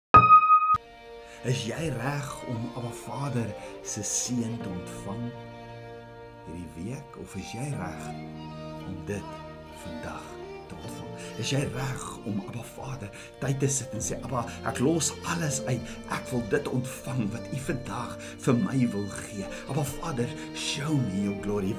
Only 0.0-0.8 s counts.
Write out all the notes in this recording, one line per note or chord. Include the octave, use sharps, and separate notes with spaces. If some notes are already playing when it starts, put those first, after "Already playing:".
D#6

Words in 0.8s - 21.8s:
Is jy reg om Abba Vader se seën te ontvang hierdie week of is jy reg om dit vandag te ontvang? Is jy reg om Abba Vader tyd te sit en sê Abba, ek los alles uit. Ek wil dit ontvang wat U vandag vir my wil gee. Abba Vader, show me your glory.